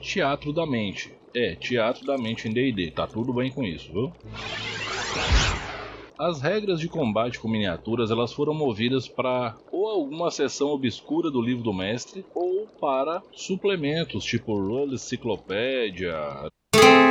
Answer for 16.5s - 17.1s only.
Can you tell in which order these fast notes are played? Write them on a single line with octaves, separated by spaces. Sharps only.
A3 G#4 C4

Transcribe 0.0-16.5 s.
teatro da mente. É, teatro da mente em D&D, tá tudo bem com isso, viu? As regras de combate com miniaturas elas foram movidas para ou alguma seção obscura do livro do mestre ou para suplementos tipo Roll Enciclopédia,